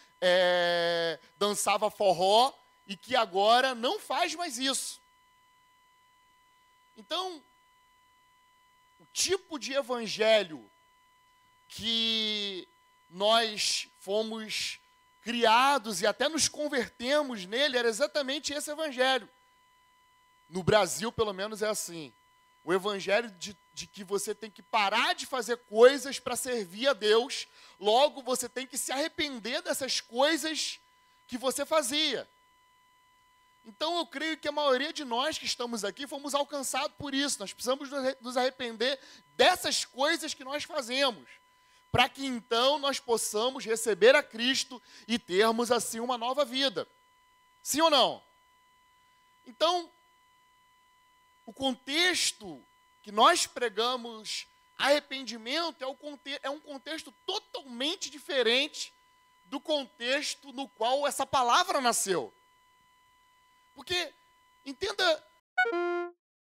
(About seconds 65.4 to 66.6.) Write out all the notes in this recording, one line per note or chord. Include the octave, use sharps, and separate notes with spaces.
F#5
A#4
F4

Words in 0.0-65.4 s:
é, dançava forró e que agora não faz mais isso. Então, o tipo de evangelho que nós fomos criados e até nos convertemos nele era exatamente esse evangelho. No Brasil, pelo menos, é assim. O evangelho de, de que você tem que parar de fazer coisas para servir a Deus, logo você tem que se arrepender dessas coisas que você fazia. Então eu creio que a maioria de nós que estamos aqui fomos alcançados por isso. Nós precisamos nos arrepender dessas coisas que nós fazemos, para que então nós possamos receber a Cristo e termos assim uma nova vida. Sim ou não? Então, o contexto que nós pregamos arrependimento é, é um contexto totalmente diferente do contexto no qual essa palavra nasceu. Porque, entenda